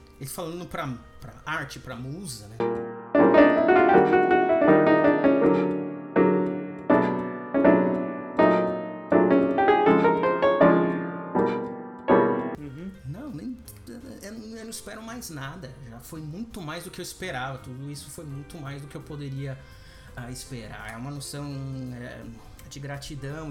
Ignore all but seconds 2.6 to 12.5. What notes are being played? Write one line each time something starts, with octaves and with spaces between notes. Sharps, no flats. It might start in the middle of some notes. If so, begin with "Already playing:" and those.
Already playing: A#2 G3 A#3
D4
A#2 G3 A#3 C#4
D#4
D4
E4
F#4
F4
G4
D#3 G3 A#3 F#4
F#4
F#4
E4
D4
D#3 G3 A#3 D#4
D#4
D4
C#4
D3 F#3 A#3
D3 F#3 A#3
B2 F#3 A3 D4
C#4
B2 F#3 A3 D4
A#2 F#3 A3 D#4
A#2 F#3 A3 D4
C#4
G4
G#4
C#3 F3 G#3 A4
A#4
C5
C#5
C#3 F3 G#3 D5
B2 G3 A#3
B2 G3 A#3 C#5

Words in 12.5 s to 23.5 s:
Uhum. Não, nem, eu, eu não espero mais nada. Já foi muito mais do que eu esperava. Tudo isso foi muito mais do que eu poderia uh, esperar. É uma noção uh, de gratidão.